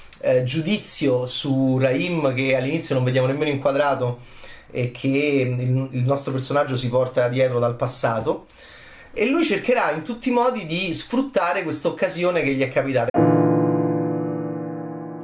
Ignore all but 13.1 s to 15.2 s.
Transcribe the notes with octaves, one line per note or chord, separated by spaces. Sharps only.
A#2 D3 E3 D#4 F4